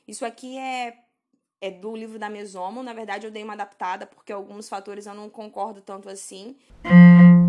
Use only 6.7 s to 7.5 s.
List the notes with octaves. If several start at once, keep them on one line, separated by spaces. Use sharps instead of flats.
F3